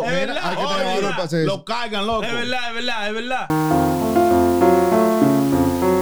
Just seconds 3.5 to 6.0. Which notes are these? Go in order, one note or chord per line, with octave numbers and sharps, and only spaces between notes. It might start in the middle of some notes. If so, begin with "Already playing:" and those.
Already playing: D#3
F2 F4
A3
F4
F2
F#3 F4
A3
C#3
F2
F#3